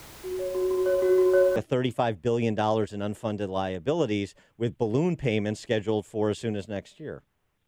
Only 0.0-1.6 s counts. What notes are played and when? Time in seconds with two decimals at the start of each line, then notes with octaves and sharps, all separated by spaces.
0.24 F#4
0.39 C#5
0.55 F#4
0.71 F#4
0.86 C#5
1.02 F#4
1.18 F#4
1.33 C#5